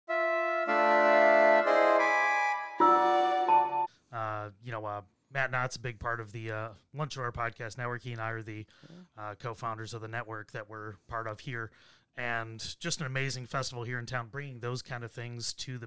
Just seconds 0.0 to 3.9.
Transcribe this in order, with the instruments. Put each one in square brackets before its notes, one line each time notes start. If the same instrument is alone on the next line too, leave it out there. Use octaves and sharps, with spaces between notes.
[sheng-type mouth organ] F4 E5
A3 D4 F4 D5 E5 F5
E4 G#4 C5 D5 D#5 C6
G#5 B5 D6
[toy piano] F4 E6 [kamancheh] F#4 D5
[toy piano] A5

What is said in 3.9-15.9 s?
uh, you know, uh, Matt Knott's a big part of the uh, Lunch Hour Podcast Network. He and I are the uh, co-founders of the network that we're part of here, and just an amazing festival here in town, bringing those kind of things to the